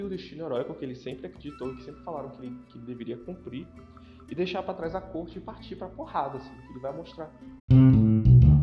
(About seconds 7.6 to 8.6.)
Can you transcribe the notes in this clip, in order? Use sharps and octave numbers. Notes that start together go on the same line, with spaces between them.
C3
A2
B1
D2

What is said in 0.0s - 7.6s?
o destino heróico que ele sempre acreditou, que sempre falaram que ele, que ele deveria cumprir, e deixar para trás a corte e partir para porrada, assim, que ele vai mostrar